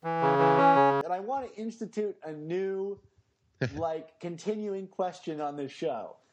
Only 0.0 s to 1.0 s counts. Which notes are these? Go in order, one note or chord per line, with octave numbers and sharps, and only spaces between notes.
E3
C#3
E3
C#4
C#3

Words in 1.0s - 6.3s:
And I want to institute a new, like, continuing question on this show.